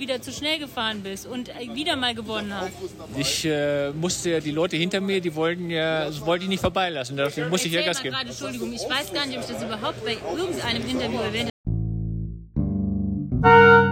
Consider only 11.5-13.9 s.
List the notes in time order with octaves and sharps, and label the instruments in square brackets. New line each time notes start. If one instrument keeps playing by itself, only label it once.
[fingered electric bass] A1
D2 G2
A1 D#2 B2
[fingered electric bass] G2 C#3 [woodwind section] A#4 F#5